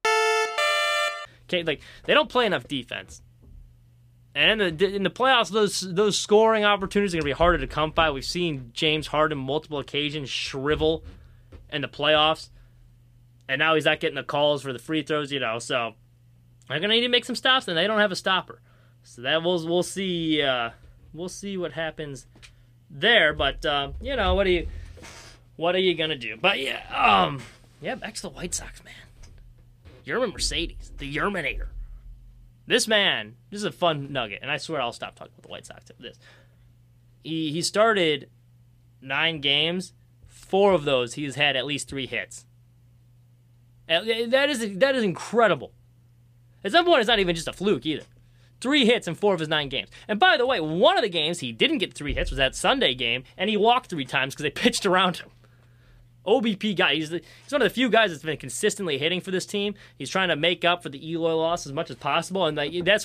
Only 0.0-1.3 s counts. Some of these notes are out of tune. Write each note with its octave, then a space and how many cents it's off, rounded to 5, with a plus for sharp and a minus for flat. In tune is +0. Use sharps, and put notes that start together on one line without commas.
A4 +0 F5 +0
D5 +20 F5 -40